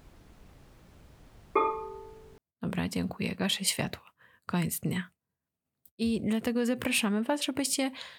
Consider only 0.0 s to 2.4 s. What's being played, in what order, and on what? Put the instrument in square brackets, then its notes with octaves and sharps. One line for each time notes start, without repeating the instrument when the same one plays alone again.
[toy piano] G4 A4 A5 D#6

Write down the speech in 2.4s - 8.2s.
Dobra, dziękuję, gaszę światło. Koniec dnia. I dlatego zapraszamy Was, żebyście